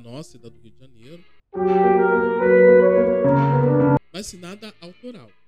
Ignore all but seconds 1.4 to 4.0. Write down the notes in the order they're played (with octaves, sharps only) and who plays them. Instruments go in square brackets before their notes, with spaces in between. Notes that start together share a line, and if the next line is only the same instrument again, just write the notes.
[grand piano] F#3 [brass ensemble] G4
[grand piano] A#3
[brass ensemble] A#4
[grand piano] A#3
[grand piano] F#3 [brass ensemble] B4
[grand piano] A#3
[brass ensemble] C#5
[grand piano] A#3
[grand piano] C#3 [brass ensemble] A#4
[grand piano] B3
[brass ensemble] D4
[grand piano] C#3